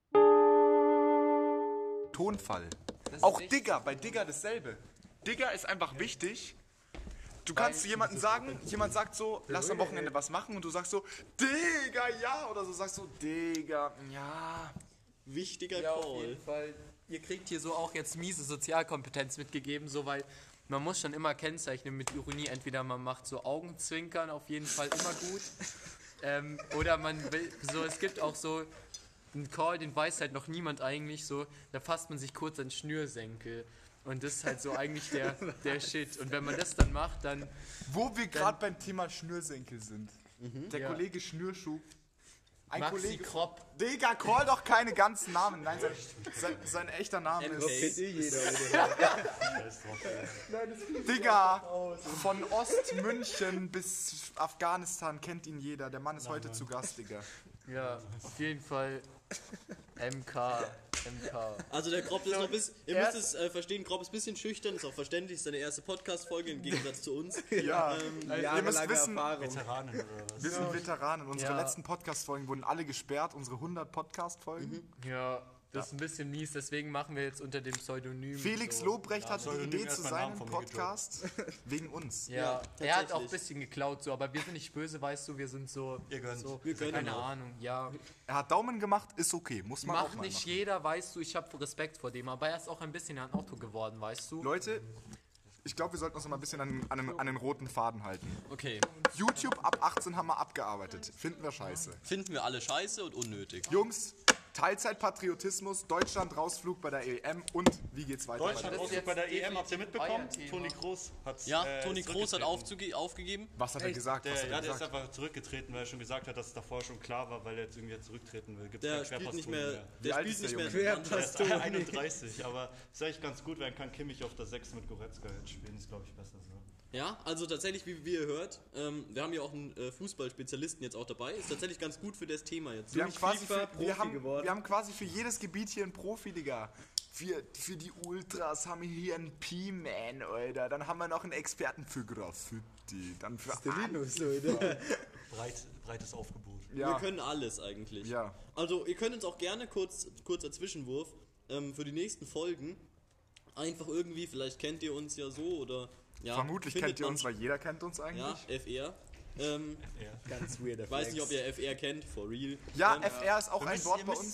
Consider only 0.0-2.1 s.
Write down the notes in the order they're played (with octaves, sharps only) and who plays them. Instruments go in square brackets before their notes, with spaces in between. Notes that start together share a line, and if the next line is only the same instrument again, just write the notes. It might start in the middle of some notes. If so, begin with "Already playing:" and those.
[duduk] D4 [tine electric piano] G#4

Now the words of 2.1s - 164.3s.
Tonfall. Auch. Digger, bei Digger dasselbe. Digger ist einfach wichtig. Du kannst zu jemandem sagen, jemand sagt so, lass am Wochenende was machen und du sagst so, Digga, ja, oder so sagst du, Digga, ja. Wichtiger Ja, auf Call. jeden Fall. Ihr kriegt hier so auch jetzt miese Sozialkompetenz mitgegeben, so weil man muss schon immer kennzeichnen mit Ironie. Entweder man macht so Augenzwinkern, auf jeden Fall immer gut. ähm, oder man will, so, es gibt auch so einen Call, den weiß halt noch niemand eigentlich, so, da fasst man sich kurz an Schnürsenkel. Und das ist halt so eigentlich der, der Shit. Und wenn man das dann macht, dann Wo wir gerade beim Thema Schnürsenkel sind. Der Ja. Kollege Schnürschuh. Ein Maxi Kollege. Kropp. Digga, call doch keine ganzen Namen. Nein, sein, sein, sein echter Name MK. ist. Kennt eh jeder. Digga, von Ostmünchen bis Afghanistan kennt ihn jeder. Der Mann ist heute zu Gast, Digga. Ja, auf jeden Fall MK. MK. Also der Kropp ist noch ein bisschen, ihr er- müsst es äh, verstehen, Kropp ist ein bisschen schüchtern, ist auch verständlich, ist seine erste Podcast-Folge im Gegensatz zu uns. Ja, Ähm, ihr müsst wissen, Erfahrung. Veteranen oder was? wir sind Veteranen. Unsere Ja. letzten Podcast-Folgen wurden alle gesperrt, unsere 100 Podcast-Folgen. Ja, das ist ein bisschen mies, deswegen machen wir jetzt unter dem Pseudonym. Felix so. Lobrecht hatte die Pseudonym Idee zu Namen seinem von mir gedroppt. Podcast wegen uns. Ja, Ja, er hat auch ein bisschen geklaut, so, aber wir sind nicht böse, weißt du, wir sind so. Ihr gönnt. so Wir gönnen keine auch. Ahnung, ja. Er hat Daumen gemacht, ist okay, muss man auch Macht mal nicht machen. jeder, weißt du, ich habe Respekt vor dem, aber er ist auch ein bisschen ein Auto geworden, weißt du. Leute, ich glaube, wir sollten uns noch mal ein bisschen an, an, an den roten Faden halten. okay, YouTube ab 18 haben wir abgearbeitet. Finden wir scheiße. finden wir alle scheiße und unnötig. Jungs, Teilzeitpatriotismus, Deutschland rausflug bei der EM und wie geht's weiter? Deutschland Das ist Ausflug jetzt bei der EM, habt ihr mitbekommen? Toni Kroos hat Ja, äh, Toni Kroos hat aufgegeben. Was hat er gesagt? Der, hat ja, er der ist gesagt? einfach zurückgetreten, weil er schon gesagt hat, dass es davor schon klar war, weil er jetzt irgendwie jetzt zurücktreten will. Gibt's Der spielt nicht mehr, der alt spielt ist nicht der mehr Der ist Toni. 31, aber ist eigentlich ganz gut, weil dann kann Kimmich auf der 6 mit Goretzka jetzt spielen, ist glaube ich besser so. Ja, also tatsächlich, wie, wie ihr hört, ähm, wir haben ja auch einen äh, Fußballspezialisten jetzt auch dabei. Ist tatsächlich ganz gut für das Thema jetzt. Wir haben, quasi FIFA für, wir, Profi haben, geworden. Wir haben quasi für jedes Gebiet hier einen Profi, Digga. Für, für die Ultras haben wir hier einen P-Man, Alter. Dann haben wir noch einen Experten für Graffiti. Dann für Der Linus, oder? Breit, breites Aufgebot. Wir ja. können alles eigentlich. Ja. Also ihr könnt uns auch gerne kurz, kurzer Zwischenwurf ähm, für die nächsten Folgen einfach irgendwie, vielleicht kennt ihr uns ja so oder ja, Vermutlich kennt ihr uns, weil jeder kennt uns eigentlich. Ja, FR. Ähm, Ganz weirder weiß Flex. nicht, ob ihr FR kennt, for real. Ja, Ähm, FR ist auch ein Wort bei uns.